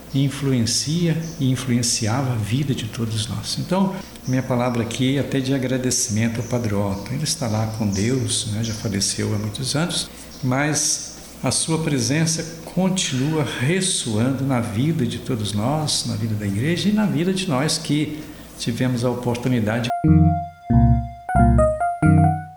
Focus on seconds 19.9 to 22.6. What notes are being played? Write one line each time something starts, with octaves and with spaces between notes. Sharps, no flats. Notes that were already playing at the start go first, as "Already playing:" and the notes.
Already playing: F5
F2 D#3
C2 A#2
F#5
C2 A#2 F5
D#5
F5
F#2 D#3 F5
F5
F#5